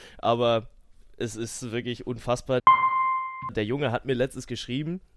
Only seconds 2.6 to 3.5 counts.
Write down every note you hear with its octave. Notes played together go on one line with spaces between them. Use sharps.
C6